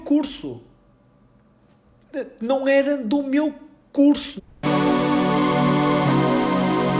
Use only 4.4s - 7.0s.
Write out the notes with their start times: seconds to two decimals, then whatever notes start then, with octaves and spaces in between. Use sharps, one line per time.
4.63 D3 F#3 B3 D4 C#6
5.34 C6
6.05 C#3 F#3 B3 D#4